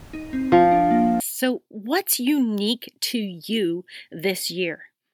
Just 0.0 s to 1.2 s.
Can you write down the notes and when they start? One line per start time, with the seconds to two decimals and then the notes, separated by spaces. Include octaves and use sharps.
0.13 D#4
0.33 C4
0.52 F3 F4
0.71 D4
0.91 A#3